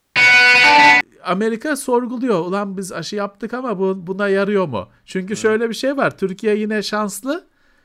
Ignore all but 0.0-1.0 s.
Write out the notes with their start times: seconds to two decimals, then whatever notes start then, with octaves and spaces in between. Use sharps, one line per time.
0.17 B3
0.55 B3
0.63 D4
0.79 B3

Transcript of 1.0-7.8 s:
Amerika sorguluyor. Ulan biz aşı yaptık ama bu buna yarıyor mu? Çünkü Hı. şöyle bir şey var. Türkiye yine şanslı.